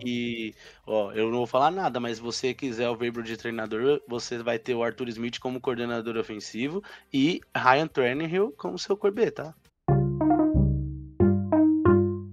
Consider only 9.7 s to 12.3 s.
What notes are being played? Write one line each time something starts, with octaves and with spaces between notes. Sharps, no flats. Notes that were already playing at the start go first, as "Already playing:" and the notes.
C#2 C#3 G3 F4
D#4
F4
D#4
C#2 C#3 G3
G2 G3 F4
D#4
G2 G3 F4